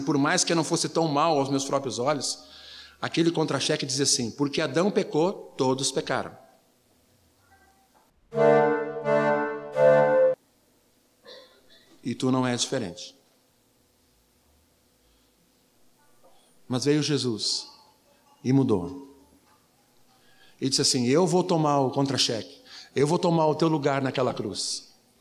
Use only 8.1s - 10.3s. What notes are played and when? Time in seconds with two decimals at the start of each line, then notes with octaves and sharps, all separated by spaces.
8.33 D3 A3 D4 A#4
9.04 D3 A3 D4
9.74 D3 A3 D4 C5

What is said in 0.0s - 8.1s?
por mais que eu não fosse tão mal aos meus próprios olhos, aquele contra-cheque dizia assim: porque Adão pecou, todos pecaram.